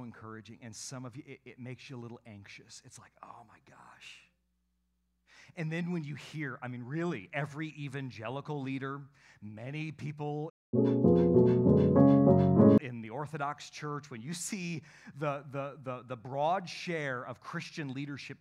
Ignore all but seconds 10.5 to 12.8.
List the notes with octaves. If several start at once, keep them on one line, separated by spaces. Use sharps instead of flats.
B2 A3 C#4 G#4
F2 F3 B3 F4 G#4
B2 F#3 A3
F#2 D3 G#3 B3
C#3 G#3 C#4 G#4
F#2 C#3 F#3
A2 G#3 C#4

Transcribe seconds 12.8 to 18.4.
in the Orthodox Church, when you see the, the, the, the, broad share of Christian leadership